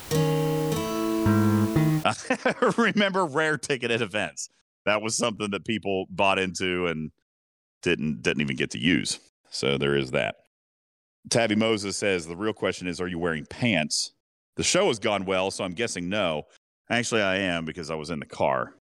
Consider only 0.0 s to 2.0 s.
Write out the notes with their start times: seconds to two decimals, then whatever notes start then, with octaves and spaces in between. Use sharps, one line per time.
0.11 D#3 C#4
0.72 A3 E4
1.26 G#2
1.76 D#3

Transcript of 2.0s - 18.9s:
remember rare ticket at events. That was something that people bought into and didn't didn't even get to use. So there is that. Tabby Moses says the real question is: Are you wearing pants? The show has gone well, so I'm guessing no. Actually, I am because I was in the car.